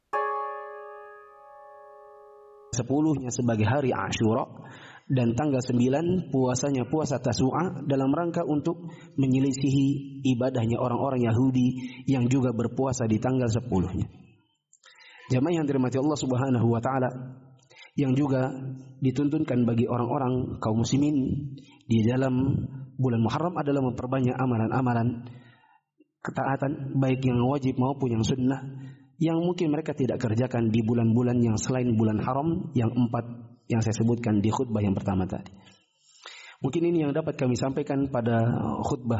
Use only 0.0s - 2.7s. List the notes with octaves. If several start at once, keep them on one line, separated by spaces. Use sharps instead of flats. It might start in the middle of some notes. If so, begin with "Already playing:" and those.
G#4 C#5 D5 G#5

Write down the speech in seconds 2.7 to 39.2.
10-nya sebagai hari Ashura dan tanggal 9 puasanya puasa Tasu'a dalam rangka untuk menyelisihi ibadahnya orang-orang Yahudi yang juga berpuasa di tanggal 10-nya. Jamaah yang dirahmati Allah Subhanahu wa taala yang juga dituntunkan bagi orang-orang kaum muslimin di dalam bulan Muharram adalah memperbanyak amalan-amalan ketaatan baik yang wajib maupun yang sunnah yang mungkin mereka tidak kerjakan di bulan-bulan yang selain bulan haram yang empat yang saya sebutkan di khutbah yang pertama tadi. Mungkin ini yang dapat kami sampaikan pada khutbah